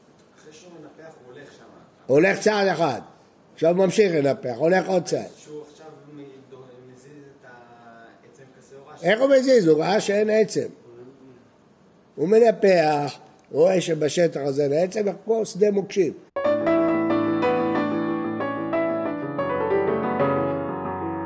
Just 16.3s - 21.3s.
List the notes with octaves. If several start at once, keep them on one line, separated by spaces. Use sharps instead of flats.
C#5
A2 D4 D5
E3
E4 E5
E3
E4 E5
A2
A2 D4 D5
E3
E3 B3 B4
A2
A2 D4 D5
E3
E3
A2
A2 C#4 C#5
E3
E3 E4 E5
A2
E3 D4 D5
C#3
F#2 C#5
F#2 B4
A4
E3 G3 G4
C#3 A3
F#2 B3
F#2 C#3 C#4
E3
C#3
F#2
F#2
E3